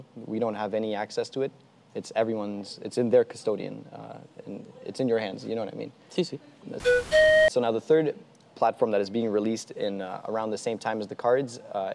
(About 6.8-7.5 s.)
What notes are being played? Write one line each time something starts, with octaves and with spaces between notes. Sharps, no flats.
B4
D#5